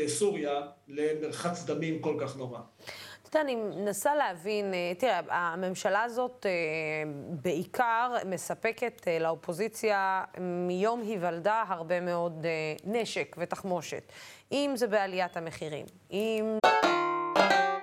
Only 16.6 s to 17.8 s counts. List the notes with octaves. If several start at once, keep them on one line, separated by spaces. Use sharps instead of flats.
A4 C#5 F#5
D#3 F4
G3 G#4 A4 F5
F#3 G4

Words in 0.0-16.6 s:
אה, סוריה למרחץ דמים כל כך נורא. אני מנסה להבין, אה, תראה, הממשלה הזאת אה, בעיקר מספקת לאופוזיציה מיום היוולדה הרבה מאוד נשק ותחמושת. אם זה בעליית המחירים, אם